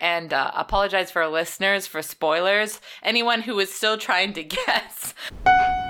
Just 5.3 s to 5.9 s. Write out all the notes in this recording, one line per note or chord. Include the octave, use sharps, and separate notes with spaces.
F#5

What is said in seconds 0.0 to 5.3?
and uh, apologize for our listeners for spoilers. Anyone who is still trying to guess